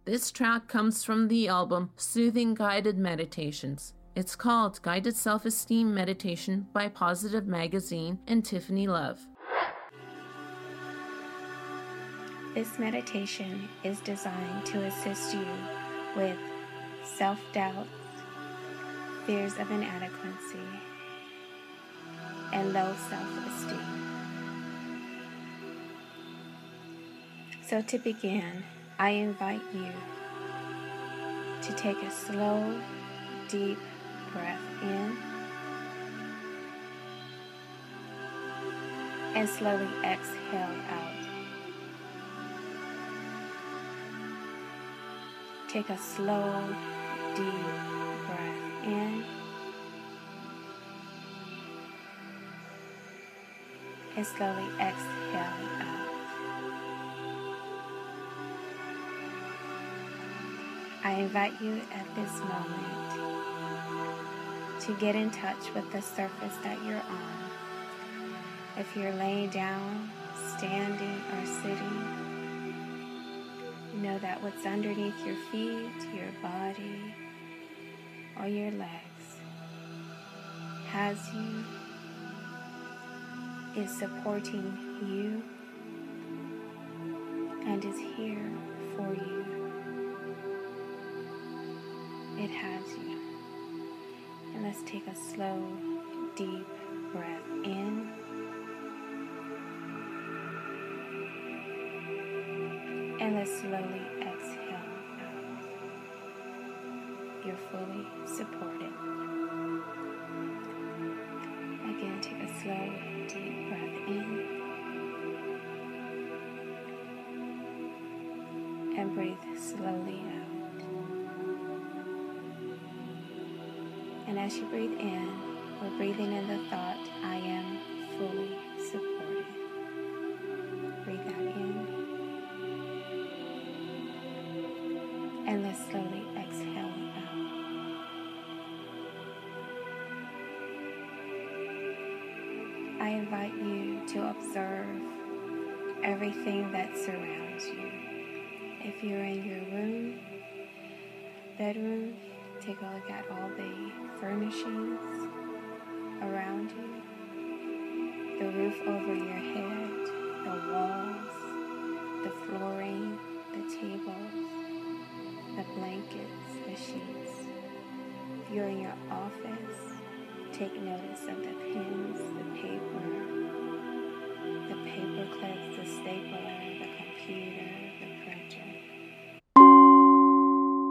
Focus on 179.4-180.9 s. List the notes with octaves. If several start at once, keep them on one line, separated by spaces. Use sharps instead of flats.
C#4 F#4 C6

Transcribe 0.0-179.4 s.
This track comes from the album Soothing Guided Meditations. It's called Guided Self Esteem Meditation by Positive Magazine and Tiffany Love. This meditation is designed to assist you with self doubt, fears of inadequacy, and low self esteem. So, to begin, I invite you to take a slow, deep breath in and slowly exhale out. Take a slow, deep breath in and slowly exhale out. I invite you at this moment to get in touch with the surface that you're on. If you're laying down, standing, or sitting, know that what's underneath your feet, your body, or your legs has you, is supporting you, and is here for you. It has you. And let's take a slow, deep breath in. And let's slowly exhale out. You're fully supported. Again, take a slow, deep breath in. And breathe slowly out. And as you breathe in, we're breathing in the thought, I am invite you to observe everything that surrounds you. If you're in your room, bedroom, take a look at all the furnishings around you, the roof over your head, the walls, the flooring, the tables, the blankets, the sheets. If you're in your office, take notice of the pens, the paper, the paper clips, the stapler, the computer, the printer.